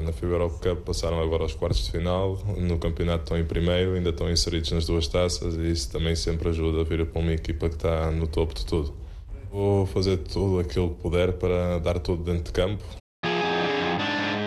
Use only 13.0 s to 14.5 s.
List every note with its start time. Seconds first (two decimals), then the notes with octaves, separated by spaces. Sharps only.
13.24 F3 G#4
13.43 F2
13.61 D3
13.80 F2
13.99 G#2 D4
14.17 G#2